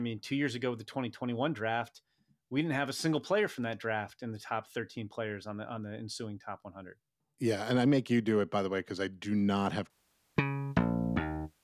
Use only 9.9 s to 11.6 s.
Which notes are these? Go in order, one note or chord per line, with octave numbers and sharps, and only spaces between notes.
C#3
A#1
D#2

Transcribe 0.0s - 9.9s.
I mean, two years ago with the 2021 draft, we didn't have a single player from that draft in the top 13 players on the on the ensuing top 100. Yeah, and I make you do it by the way because I do not have